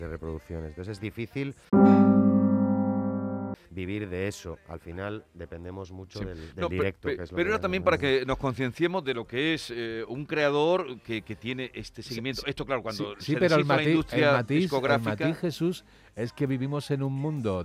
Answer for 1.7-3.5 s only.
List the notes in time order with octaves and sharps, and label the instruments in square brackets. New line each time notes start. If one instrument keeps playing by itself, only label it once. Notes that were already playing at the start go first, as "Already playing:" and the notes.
[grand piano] G#2 G3 C4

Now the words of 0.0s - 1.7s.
de reproducciones. Entonces es difícil